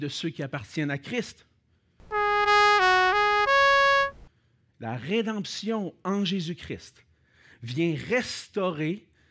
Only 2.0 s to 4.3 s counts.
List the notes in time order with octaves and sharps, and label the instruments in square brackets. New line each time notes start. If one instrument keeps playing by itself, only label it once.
[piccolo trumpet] G#4
G#4
F#4
G#4
C#5